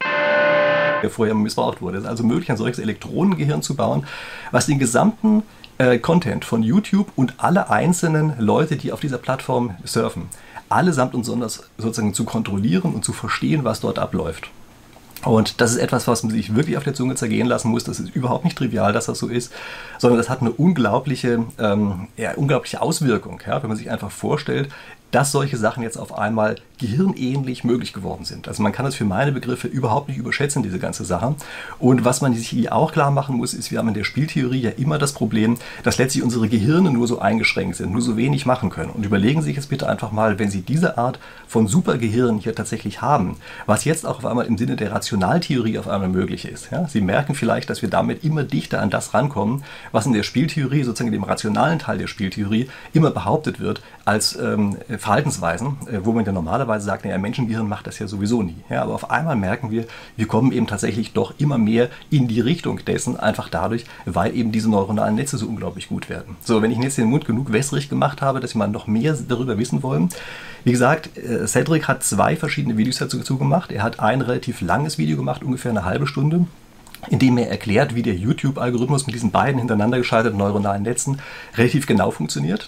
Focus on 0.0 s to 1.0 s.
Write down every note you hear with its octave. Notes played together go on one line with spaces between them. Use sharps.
D4 C5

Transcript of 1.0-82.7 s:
ja vorher missbraucht wurde. Es ist also möglich, ein solches Elektronengehirn zu bauen, was den gesamten äh, Content von YouTube und alle einzelnen Leute, die auf dieser Plattform surfen, allesamt und sonders sozusagen zu kontrollieren und zu verstehen, was dort abläuft. Und das ist etwas, was man sich wirklich auf der Zunge zergehen lassen muss. Das ist überhaupt nicht trivial, dass das so ist, sondern das hat eine unglaubliche, ähm, ja, unglaubliche Auswirkung. Ja? Wenn man sich einfach vorstellt, dass solche Sachen jetzt auf einmal gehirnähnlich möglich geworden sind. Also man kann das für meine Begriffe überhaupt nicht überschätzen, diese ganze Sache. Und was man sich hier auch klar machen muss, ist, wir haben in der Spieltheorie ja immer das Problem, dass letztlich unsere Gehirne nur so eingeschränkt sind, nur so wenig machen können. Und überlegen Sie sich jetzt bitte einfach mal, wenn Sie diese Art von Supergehirn hier tatsächlich haben, was jetzt auch auf einmal im Sinne der Rationaltheorie auf einmal möglich ist. Ja? Sie merken vielleicht, dass wir damit immer dichter an das rankommen, was in der Spieltheorie, sozusagen dem rationalen Teil der Spieltheorie, immer behauptet wird als ähm, Verhaltensweisen, äh, wo man ja normalerweise sagt, naja, Menschengehirn macht das ja sowieso nie. Ja, aber auf einmal merken wir, wir kommen eben tatsächlich doch immer mehr in die Richtung dessen, einfach dadurch, weil eben diese neuronalen Netze so unglaublich gut werden. So, wenn ich jetzt den Mund genug wässrig gemacht habe, dass Sie mal noch mehr darüber wissen wollen. Wie gesagt, äh, Cedric hat zwei verschiedene Videos dazu gemacht. Er hat ein relativ langes Video gemacht, ungefähr eine halbe Stunde in dem er erklärt, wie der YouTube-Algorithmus mit diesen beiden hintereinander geschalteten neuronalen Netzen relativ genau funktioniert.